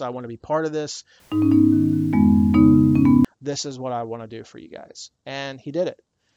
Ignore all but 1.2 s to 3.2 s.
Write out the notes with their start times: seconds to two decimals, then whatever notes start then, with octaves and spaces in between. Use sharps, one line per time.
1.32 G#2 D#4
1.42 C#4
1.52 G#2 B3 D#4
1.72 D#3
1.93 D#3
2.13 F2 G#3 B3
2.34 F2
2.54 C#3 B3 D#4
2.74 C#3
2.95 G#2 C#4
3.05 B3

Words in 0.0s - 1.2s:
I want to be part of this.